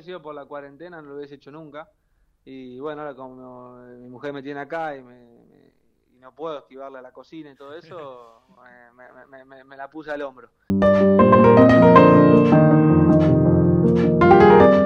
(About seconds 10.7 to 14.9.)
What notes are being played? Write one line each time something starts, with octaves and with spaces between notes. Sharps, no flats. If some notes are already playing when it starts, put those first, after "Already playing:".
Already playing: G2
D4 D5
G3
A#2 C5
C5
A#2
A#4
C4 D#5
D#5
F3
A#4
D3 C5
D3
A#3
D#3
D#4
F2
D#3
C3
F2
F2
A#3
D#3
G2 F4
G4
G2 G#4
A#4
C4 D5